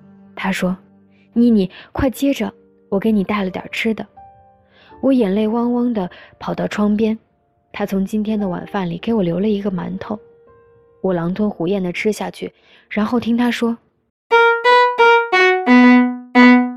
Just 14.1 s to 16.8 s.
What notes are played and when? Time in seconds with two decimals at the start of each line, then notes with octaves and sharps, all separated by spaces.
14.31 A#4
14.65 B4
14.98 A#4
15.33 F#4
15.67 B3
16.36 B3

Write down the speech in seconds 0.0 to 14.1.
她说。妮妮，快接着，我给你带了点吃的。我眼泪汪汪的跑到窗边，他从今天的晚饭里给我留了一个馒头，我狼吞虎咽地吃下去，然后听他说